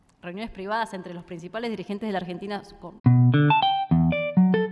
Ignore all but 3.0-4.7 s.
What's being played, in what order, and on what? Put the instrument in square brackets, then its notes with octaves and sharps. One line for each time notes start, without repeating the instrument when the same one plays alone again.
[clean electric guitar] B2
D3
A5
G5
E2
D5
F#3
A4